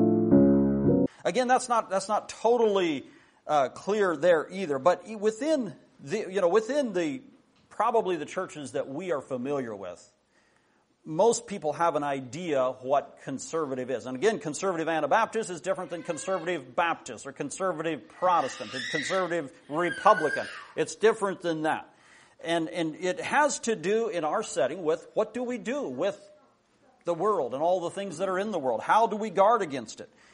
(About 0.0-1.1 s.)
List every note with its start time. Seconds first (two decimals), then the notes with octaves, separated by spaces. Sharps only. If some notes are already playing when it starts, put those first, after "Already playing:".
Already playing: A2 F3 A3 D4 F4
0.31 C#2 C#3 G#3 C#4
0.84 C#3 F#3 B3